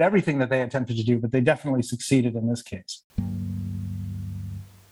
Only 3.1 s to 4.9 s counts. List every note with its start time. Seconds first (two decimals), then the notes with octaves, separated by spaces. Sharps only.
3.18 D2 G2 F#3 A#3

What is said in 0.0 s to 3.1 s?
everything that they attempted to do but they definitely succeeded in this case.